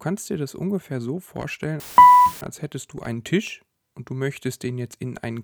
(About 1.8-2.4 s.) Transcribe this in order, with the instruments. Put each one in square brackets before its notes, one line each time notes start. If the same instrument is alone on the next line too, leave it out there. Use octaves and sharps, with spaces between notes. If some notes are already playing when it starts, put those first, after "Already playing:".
[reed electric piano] B5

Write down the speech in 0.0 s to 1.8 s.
kannst dir das ungefähr so vorstellen,